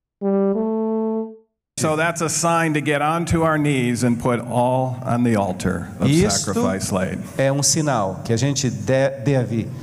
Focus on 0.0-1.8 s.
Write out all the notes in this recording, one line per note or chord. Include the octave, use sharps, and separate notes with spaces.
G3
A3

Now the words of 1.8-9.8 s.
so that's a sign to get onto our knees and put all on the altar of Isto sacrifice laid. é um sinal que a gente de- deve